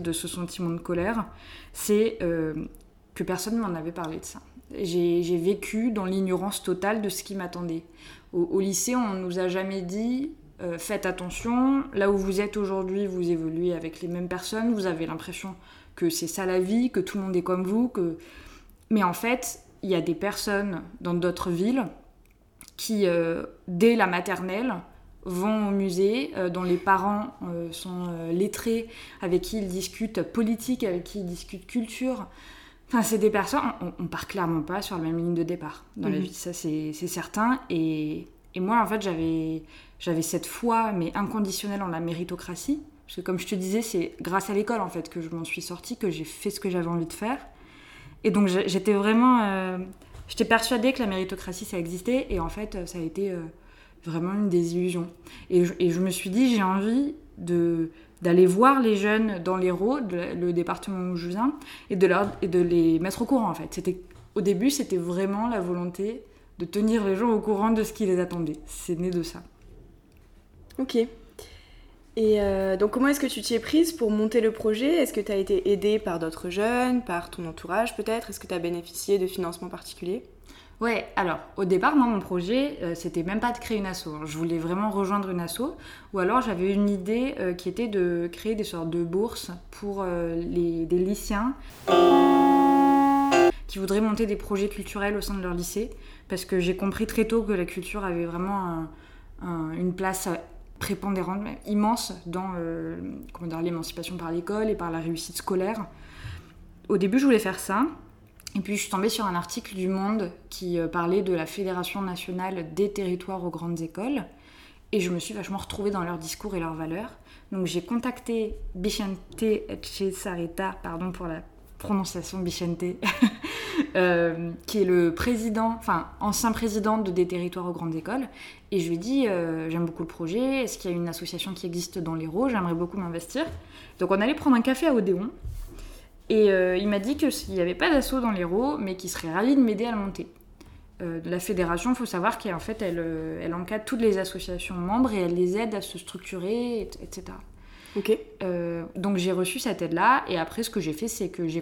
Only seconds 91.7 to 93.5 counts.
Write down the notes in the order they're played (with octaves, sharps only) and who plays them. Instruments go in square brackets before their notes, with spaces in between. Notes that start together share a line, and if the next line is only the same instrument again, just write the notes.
[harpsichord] F#2 F3 [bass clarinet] G4
[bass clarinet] C#4
[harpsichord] C3 F4 G4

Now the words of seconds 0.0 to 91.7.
de ce sentiment de colère, c'est euh, que personne ne m'en avait parlé de ça. J'ai vécu dans l'ignorance totale de ce qui m'attendait. Au, lycée, on ne nous a jamais dit euh, faites attention, là où vous êtes aujourd'hui, vous évoluez avec les mêmes personnes, vous avez l'impression que c'est ça la vie, que tout le monde est comme vous, mais en fait, il y a des personnes dans d'autres villes qui, euh, dès la maternelle, vont au musée, euh, dont les parents sont lettrés, avec qui ils discutent politique, avec qui ils discutent culture. Enfin, c'est des personnes, on, on, part clairement pas sur la même ligne de départ dans la mhm. vie, ça c'est certain. Et, et, moi, en fait, j'avais cette foi, mais inconditionnelle en la méritocratie. Parce que comme je te disais, c'est grâce à l'école, en fait, que je m'en suis sortie, que j'ai fait ce que j'avais envie de faire. Et donc j'étais vraiment... Euh, j'étais persuadée que la méritocratie, ça existait, et en fait, ça a été euh, vraiment une désillusion. Et je, et je me suis dit, j'ai envie de d'aller voir les jeunes dans l'Hérault, le département où et de, leur, et de les mettre au courant, en fait. C'était, au début, c'était vraiment la volonté de tenir les gens au courant de ce qui les attendait. C'est né de ça. Ok. Et euh, donc, comment est-ce que tu t'y es prise pour monter le projet? Est-ce que tu as été aidée par d'autres jeunes, par ton entourage peut-être? Est-ce que tu as bénéficié de financements particuliers? Ouais, alors au départ, moi, mon projet, euh, c'était même pas de créer une asso. Hein. Je voulais vraiment rejoindre une asso. Ou alors, j'avais une idée euh, qui était de créer des sortes de bourses pour les, des lycéens